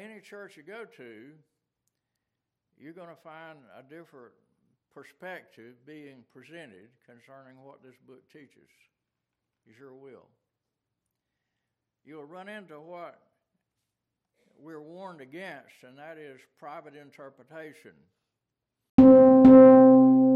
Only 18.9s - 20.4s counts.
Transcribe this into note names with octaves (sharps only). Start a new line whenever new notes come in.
C4
C4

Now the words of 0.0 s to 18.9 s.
any church you go to, you're going to find a different perspective being presented concerning what this book teaches. You sure will. You'll run into what we're warned against, and that is private interpretation.